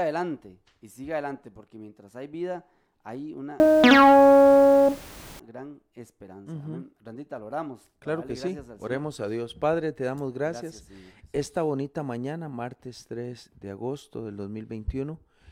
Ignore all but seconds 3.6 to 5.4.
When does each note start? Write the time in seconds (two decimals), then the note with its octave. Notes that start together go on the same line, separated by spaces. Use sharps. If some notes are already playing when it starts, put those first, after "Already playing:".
Already playing: D#4
3.84 B3
3.91 C#4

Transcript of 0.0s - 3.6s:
adelante, y siga adelante, porque mientras hay vida, hay una